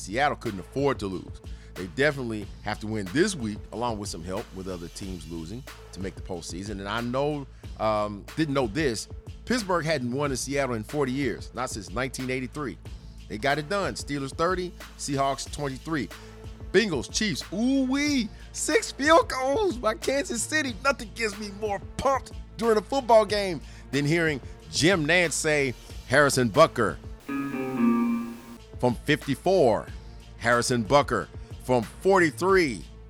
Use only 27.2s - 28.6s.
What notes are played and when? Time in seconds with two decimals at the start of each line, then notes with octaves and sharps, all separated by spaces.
27.29 C#3
27.53 C3
27.77 A#2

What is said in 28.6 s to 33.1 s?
from 54, Harrison Butker from 43.